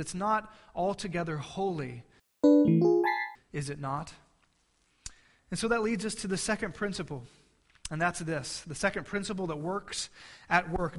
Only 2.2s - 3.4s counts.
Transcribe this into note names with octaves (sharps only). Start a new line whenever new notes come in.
D4 B4
E3 A3
F4 G#4
G#5 A5 B5 A6 B6 C7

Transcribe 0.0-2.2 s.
It's not altogether holy,